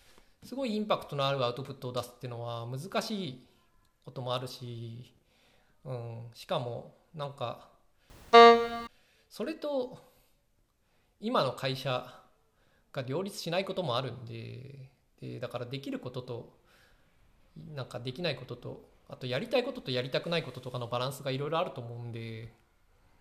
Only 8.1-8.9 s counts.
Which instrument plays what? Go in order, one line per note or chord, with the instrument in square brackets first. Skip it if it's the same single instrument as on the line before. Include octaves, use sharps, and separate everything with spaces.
[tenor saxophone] A#3